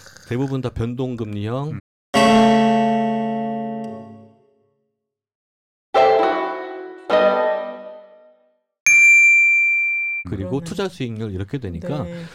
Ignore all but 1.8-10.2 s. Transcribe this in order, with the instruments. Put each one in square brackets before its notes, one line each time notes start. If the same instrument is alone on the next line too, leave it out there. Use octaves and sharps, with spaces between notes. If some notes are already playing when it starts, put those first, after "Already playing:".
[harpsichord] C#3 A3 E5
[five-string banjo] G4 A4 C5 D5 E5
E4 F#4
G3 B3 A4 D5 D#5
[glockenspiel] D7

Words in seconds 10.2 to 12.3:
그리고. 투자 수익률 이렇게 되니까 네.